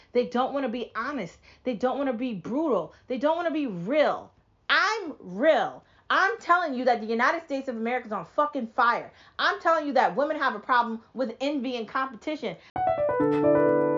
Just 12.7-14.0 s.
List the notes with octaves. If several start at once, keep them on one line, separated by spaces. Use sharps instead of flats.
F#5
E5
D5
B4
D3 A4
E4 D5
B4
B3